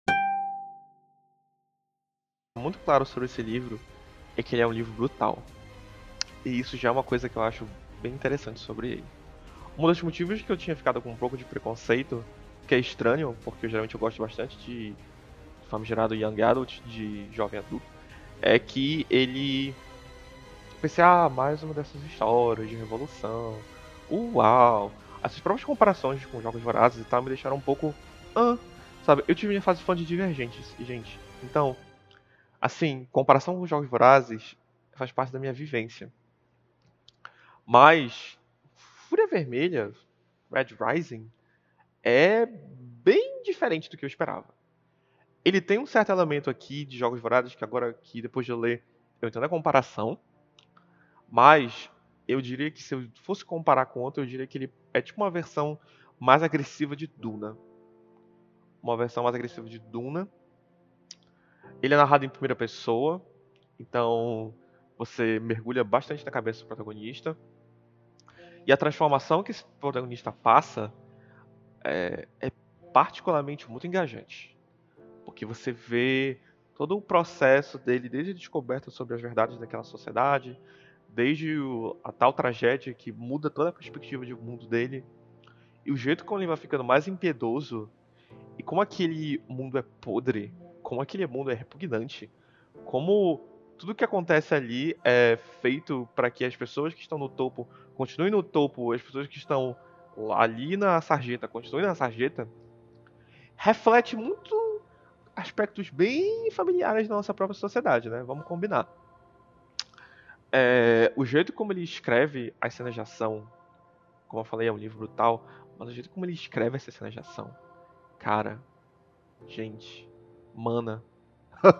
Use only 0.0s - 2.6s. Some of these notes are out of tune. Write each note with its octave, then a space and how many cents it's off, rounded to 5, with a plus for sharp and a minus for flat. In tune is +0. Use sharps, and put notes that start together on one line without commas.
G5 +10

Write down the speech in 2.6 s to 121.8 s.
muito claro sobre esse livro é que ele é um livro brutal. E isso já é uma coisa que eu acho bem interessante sobre ele. Um dos motivos que eu tinha ficado com um pouco de preconceito, que é estranho, porque geralmente eu gosto bastante de famigerado Young Adult, de jovem adulto, é que ele. Pensei, ah, mais uma dessas histórias de revolução. Uau! Essas próprias comparações com jogos vorazes e tal me deixaram um pouco. Ah, sabe? Eu tive minha fase fã de Divergentes, gente. Então, assim, comparação com jogos vorazes faz parte da minha vivência. Mas Fúria Vermelha, Red Rising, é bem diferente do que eu esperava. Ele tem um certo elemento aqui de jogos vorazes que agora que depois de eu ler eu entendo a comparação, mas eu diria que se eu fosse comparar com outro, eu diria que ele é tipo uma versão mais agressiva de Duna. Uma versão mais agressiva de Duna. Ele é narrado em primeira pessoa, então você mergulha bastante na cabeça do protagonista. E a transformação que esse protagonista passa é, é particularmente muito engajante. Porque você vê todo o processo dele, desde a descoberta sobre as verdades daquela sociedade, desde o, a tal tragédia que muda toda a perspectiva de mundo dele, e o jeito como ele vai ficando mais impiedoso, e como aquele mundo é podre, como aquele mundo é repugnante, como tudo que acontece ali é feito para que as pessoas que estão no topo continuem no topo, as pessoas que estão ali na sarjeta continuem na sarjeta, reflete muito aspectos bem familiares da nossa própria sociedade, né? Vamos combinar. É, o jeito como ele escreve as cenas de ação, como eu falei, é um livro brutal, mas o jeito como ele escreve essas cenas de ação, cara, gente, mana,